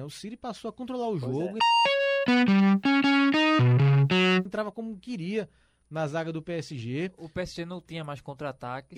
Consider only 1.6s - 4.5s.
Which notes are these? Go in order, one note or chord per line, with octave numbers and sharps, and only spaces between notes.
A#5
C#5
B3
G3
C#4
C#4
D#4
B2
C#3
F#3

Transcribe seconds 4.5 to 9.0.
entrava como queria na zaga do PSG. O PSG não tinha mais contra-ataques.